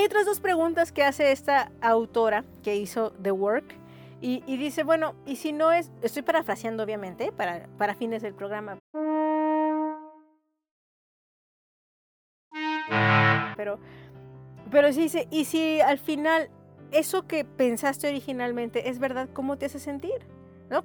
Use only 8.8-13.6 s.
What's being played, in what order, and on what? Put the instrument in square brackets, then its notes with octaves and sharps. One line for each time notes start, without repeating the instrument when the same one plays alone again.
[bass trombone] D#4
[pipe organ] D#4
A2 D3 G#3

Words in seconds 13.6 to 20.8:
pero, pero sí dice, y si al final eso que pensaste originalmente es verdad, ¿cómo te hace sentir? No,